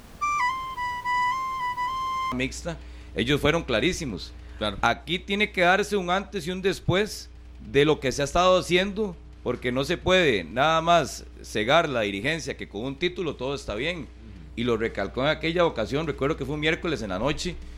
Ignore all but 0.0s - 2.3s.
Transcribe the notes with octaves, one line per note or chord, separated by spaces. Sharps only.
D6
B5
C6
B5
B5
C6
B5
B5
C6